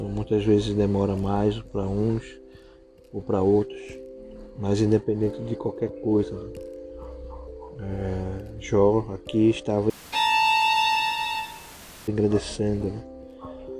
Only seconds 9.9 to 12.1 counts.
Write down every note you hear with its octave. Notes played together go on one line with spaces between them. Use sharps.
A5 A#5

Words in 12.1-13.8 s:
agradecendo, né?